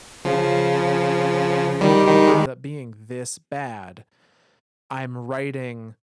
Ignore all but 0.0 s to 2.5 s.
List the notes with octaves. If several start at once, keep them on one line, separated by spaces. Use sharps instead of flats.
C#3 F3
D#3 G3
D#3 G3
G#3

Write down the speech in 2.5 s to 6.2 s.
up being this bad, I'm writing